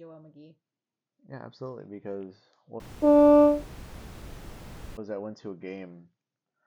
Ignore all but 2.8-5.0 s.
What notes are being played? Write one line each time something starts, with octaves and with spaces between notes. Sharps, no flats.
D4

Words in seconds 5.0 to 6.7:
was that? I went to a game,